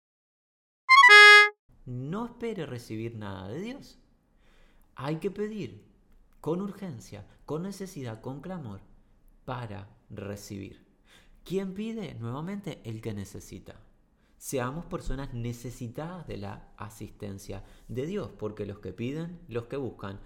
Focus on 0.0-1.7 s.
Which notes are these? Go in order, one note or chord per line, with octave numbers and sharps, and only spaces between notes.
C6
C#6
B5
G#4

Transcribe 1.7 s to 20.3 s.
no espere recibir nada de Dios. Hay que pedir con urgencia, con necesidad, con clamor, para recibir. ¿Quién pide? Nuevamente, el que necesita seamos personas necesitadas de la asistencia de Dios, porque los que piden, los que buscan